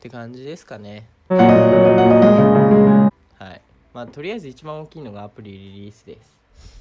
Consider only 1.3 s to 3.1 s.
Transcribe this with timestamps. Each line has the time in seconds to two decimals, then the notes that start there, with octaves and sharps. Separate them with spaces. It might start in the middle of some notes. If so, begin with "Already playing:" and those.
Already playing: F#3
1.39 A#2 F#5
1.49 D#5
1.56 A#2
1.72 F#3
1.85 D#5
1.89 F#3
1.98 F#5
2.05 A#2
2.10 D#5
2.22 G#3 D#5
2.38 C#3
2.55 C#3
2.71 G#3
2.87 G#3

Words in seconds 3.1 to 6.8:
はい。まあとりあえず一番大きいのがアプリリリースです。